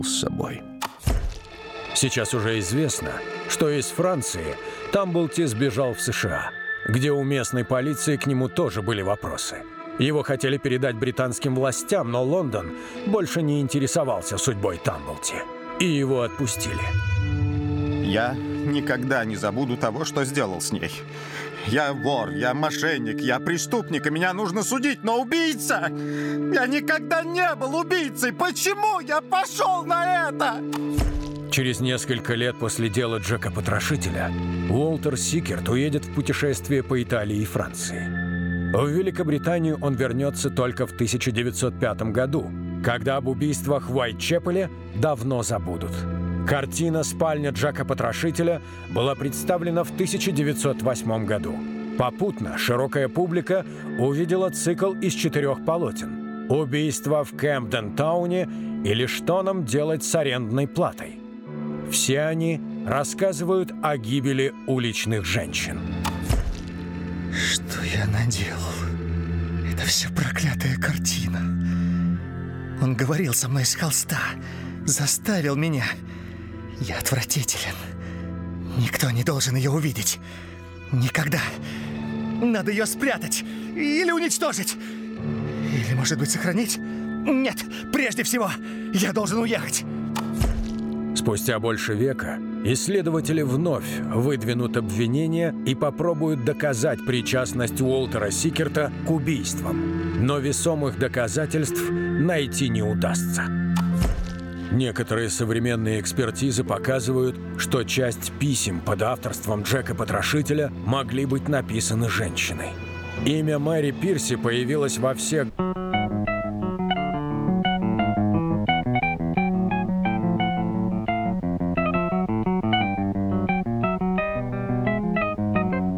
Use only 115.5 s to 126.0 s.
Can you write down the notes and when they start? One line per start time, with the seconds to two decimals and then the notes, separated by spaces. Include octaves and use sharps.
115.59 F#3
115.76 F#3
115.93 G#2 F#5
116.11 G#2
116.27 G#2 E5
116.44 G#2
116.62 F#3
116.79 F#3
116.91 F#5
116.96 D3 F5
117.14 D3
117.31 A2
117.48 F#3
117.65 F#3 F#5
117.82 A2
117.99 G#2 F5
118.17 G#2
118.34 E3
118.50 G#2
118.68 E2 F#5
118.86 B2
118.95 F#5
119.02 E2 G5
119.20 E2
119.37 F#3 G5
119.54 A2
119.71 F#3 G#5
119.89 F#3
120.05 A2 G5
120.23 F3
120.40 F3 F#5
120.57 A2
120.74 F#3
120.92 A2
121.08 A2 F5
121.26 F#3
121.43 F2
121.60 F2
121.77 F2 E5
121.86 D#5
121.94 F3 E5
122.12 F#3
122.29 A2
122.46 F#3
122.63 A2
122.73 F#5
122.81 G2 G5
122.98 G2
123.15 G2
123.32 F#3
123.49 F#3 G5
123.66 A#2
123.83 F#3 E5
124.01 F#3
124.18 G3 D#5
124.35 B2
124.52 G3
124.69 B2
124.86 G#3 E5
125.03 F3
125.16 E5
125.21 G#2 D#5
125.38 G#2
125.55 F#3 D#5
125.72 F#2 C5